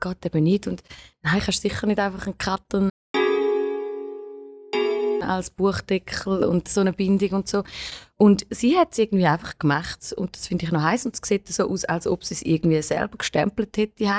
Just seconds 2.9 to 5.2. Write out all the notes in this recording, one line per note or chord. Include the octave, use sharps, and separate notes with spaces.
C#4 F#4 G#4 A4 G#5
B3 F#4 G#4 A4 G#5